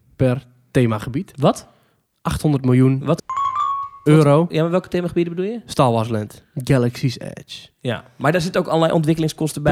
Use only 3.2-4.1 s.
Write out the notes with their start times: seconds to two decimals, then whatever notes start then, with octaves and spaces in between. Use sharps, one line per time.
3.30 C6
3.37 C#6
3.45 C6
3.56 D6
3.60 C#6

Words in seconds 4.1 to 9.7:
euro. Ja, maar welke themagebieden bedoel je? Star Wars Land. Galaxy's Edge. Ja, maar daar zitten ook allerlei ontwikkelingskosten bij.